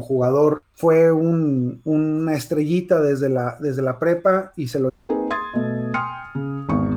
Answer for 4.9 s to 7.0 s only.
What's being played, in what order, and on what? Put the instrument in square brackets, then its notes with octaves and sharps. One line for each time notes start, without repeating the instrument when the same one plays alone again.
[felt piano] A#3 C4 D#4 G#4 B4
C6 D#6 G#6 A6
B2 A3
G5 G#5 C6 D#6 F6 C#7
C#3
G#1 E2 C#6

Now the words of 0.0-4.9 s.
jugador. Fue un, una estrellita desde la, desde la prepa y se lo